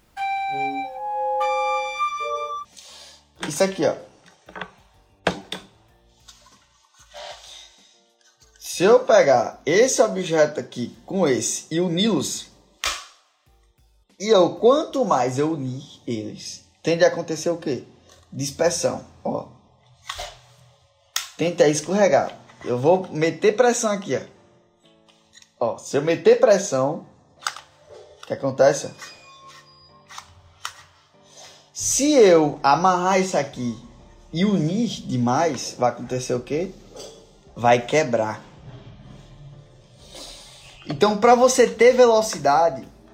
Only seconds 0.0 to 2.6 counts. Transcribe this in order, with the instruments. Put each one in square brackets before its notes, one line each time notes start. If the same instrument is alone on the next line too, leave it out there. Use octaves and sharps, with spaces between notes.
[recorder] G5
[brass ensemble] C#3
C5 G#5
[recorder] D6
[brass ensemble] A4 A#4 D5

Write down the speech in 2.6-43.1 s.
Isso aqui, ó. Se eu pegar esse objeto aqui com esse e uni-los, e eu quanto mais eu unir eles, tende a acontecer o quê? Dispersão, ó. Tenta escorregar. Eu vou meter pressão aqui, ó. Ó, se eu meter pressão, o que acontece? Se eu amarrar isso aqui e unir demais, vai acontecer o quê? Vai quebrar. Então, para você ter velocidade,